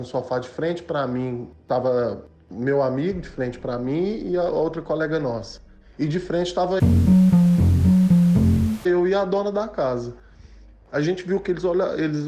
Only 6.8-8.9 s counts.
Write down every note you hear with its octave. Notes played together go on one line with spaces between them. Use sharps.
F#1 F2 C3 A#3
F#3
F3
F#1 F2 C3 F3
F#3
F3
F#1 F2 C3 A3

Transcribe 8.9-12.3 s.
eu e a dona da casa a gente viu que eles, olha, eles